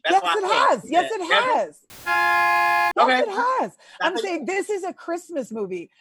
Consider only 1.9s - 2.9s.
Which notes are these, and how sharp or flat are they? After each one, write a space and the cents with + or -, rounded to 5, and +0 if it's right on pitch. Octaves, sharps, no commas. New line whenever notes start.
F4 +0 G#5 +15